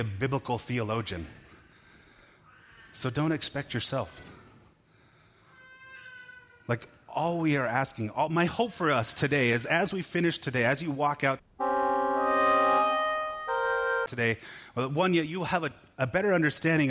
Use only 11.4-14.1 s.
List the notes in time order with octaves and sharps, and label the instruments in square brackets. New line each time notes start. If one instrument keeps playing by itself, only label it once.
[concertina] C4 C#4 G4
[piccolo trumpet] D#5
[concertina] A#4 C5 G5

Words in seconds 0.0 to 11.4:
a biblical theologian. So don't expect yourself. Like, all we are asking, all, my hope for us today is as we finish today, as you walk out